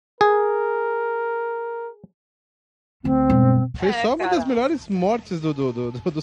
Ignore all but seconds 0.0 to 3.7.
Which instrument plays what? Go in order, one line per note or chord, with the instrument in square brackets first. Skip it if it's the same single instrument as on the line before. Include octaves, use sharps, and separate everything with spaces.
[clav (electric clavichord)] G#4 [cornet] A#4
[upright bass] D2 A3 [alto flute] C4
[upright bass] E1 G2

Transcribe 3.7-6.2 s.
fez É, só uma cara. das melhores mortes do, do, do, do